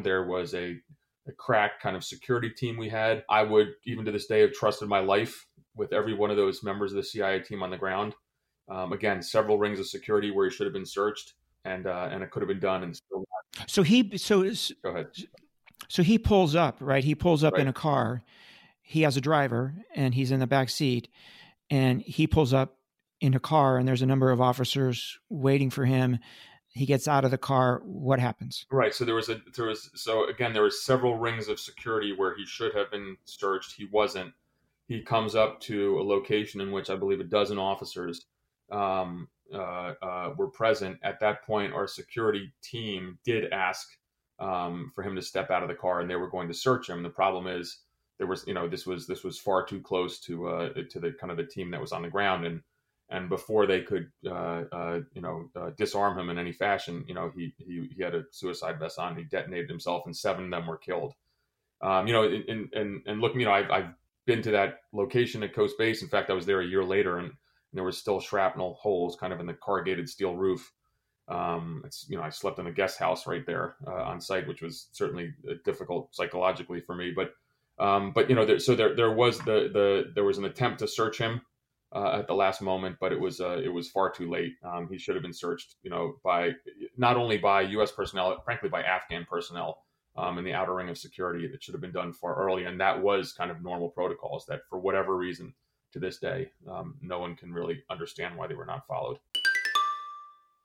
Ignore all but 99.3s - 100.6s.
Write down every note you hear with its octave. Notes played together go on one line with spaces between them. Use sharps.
F#7
G6
B6
A6
D6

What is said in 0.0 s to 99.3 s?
There was a, a crack kind of security team we had. I would even to this day have trusted my life with every one of those members of the CIA team on the ground. Um, again, several rings of security where he should have been searched, and uh, and it could have been done and still. So he so is, go ahead. So he pulls up, right? He pulls up right. in a car. He has a driver, and he's in the back seat and he pulls up in a car and there's a number of officers waiting for him. He gets out of the car. What happens? Right. So there was a there was so again there was several rings of security where he should have been searched. He wasn't. He comes up to a location in which i believe a dozen officers um, uh, uh, were present. At that point our security team did ask um, for him to step out of the car and they were going to search him. The problem is there was you know this was this was far too close to uh, to the kind of the team that was on the ground. And and before they could uh, uh, you know uh, disarm him in any fashion you know he, he he had a suicide vest on. He detonated himself and seven of them were killed. Um, you know and and and look you know I've, I've been to that location at Khost Base. In fact I was there a year later and, and there was still shrapnel holes kind of in the corrugated steel roof um, it's you know I slept in a guest house right there uh, on site which was certainly uh, difficult psychologically for me but um, but you know, there, so there there was the the there was an attempt to search him uh, at the last moment, but it was uh, it was far too late. Um, he should have been searched, you know, by not only by U.S. personnel, frankly, by Afghan personnel um, in the outer ring of security. It should have been done far earlier, and that was kind of normal protocols that, for whatever reason, to this day, um, no one can really understand why they were not followed.